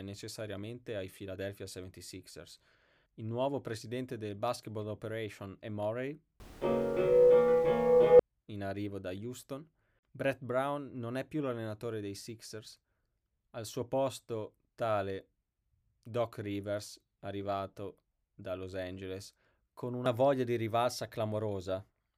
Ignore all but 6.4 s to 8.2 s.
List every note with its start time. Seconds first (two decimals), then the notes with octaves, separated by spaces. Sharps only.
6.62 C#3 F#3 A#3 D#4
6.96 D#3 F#3 B3
7.30 E3 A#3 E4
7.48 B4
7.65 E3 A#3 C#5
8.00 E3 G#3 B3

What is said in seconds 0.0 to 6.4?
necessariamente ai Philadelphia 76ers. Il nuovo presidente del Basketball Operation è Murray,